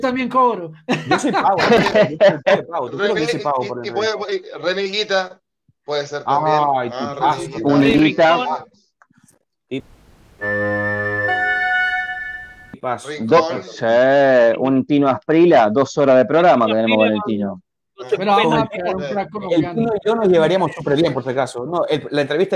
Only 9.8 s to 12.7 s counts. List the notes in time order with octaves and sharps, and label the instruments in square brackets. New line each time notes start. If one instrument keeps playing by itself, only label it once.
[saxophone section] G#2 [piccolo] A6
[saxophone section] F#5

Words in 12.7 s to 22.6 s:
paso. Dos, sí, un Tino Asprila, dos horas de programa que tenemos con el Tino. Pero vamos a el Tino y yo nos llevaríamos súper bien, por si acaso. No, el, la entrevista